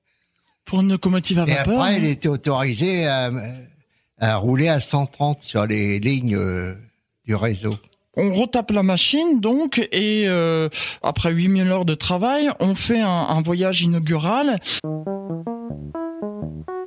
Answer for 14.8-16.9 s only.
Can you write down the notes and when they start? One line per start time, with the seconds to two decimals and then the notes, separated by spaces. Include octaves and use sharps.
14.84 D#3
15.07 G3
15.30 E3
15.47 A#3
15.70 D2
15.95 E4
16.22 G#3
16.42 D#2
16.68 F#4